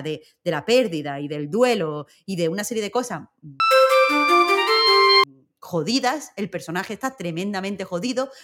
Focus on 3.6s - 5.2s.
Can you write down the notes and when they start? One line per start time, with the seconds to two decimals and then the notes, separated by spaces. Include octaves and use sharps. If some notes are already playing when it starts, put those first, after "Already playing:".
Already playing: E6
3.71 C5
3.90 C5 D6
4.09 D4
4.28 F4
4.48 G4
4.57 A#5
4.67 A4 C6
4.87 G4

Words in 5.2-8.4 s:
jodidas. El personaje está tremendamente jodido.